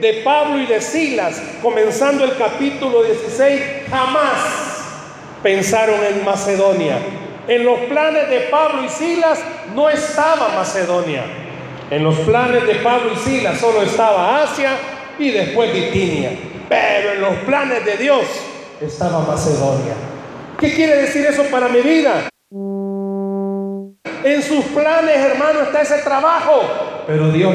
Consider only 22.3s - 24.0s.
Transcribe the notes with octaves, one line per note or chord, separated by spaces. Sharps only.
G3